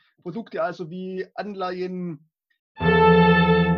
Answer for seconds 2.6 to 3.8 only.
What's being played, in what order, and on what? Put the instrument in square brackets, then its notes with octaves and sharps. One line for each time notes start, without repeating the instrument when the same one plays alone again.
[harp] E2 F3 [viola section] A4 A5